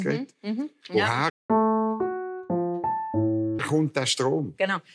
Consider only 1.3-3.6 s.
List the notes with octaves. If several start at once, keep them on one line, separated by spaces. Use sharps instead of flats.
A3
F#4
F3
A5
A2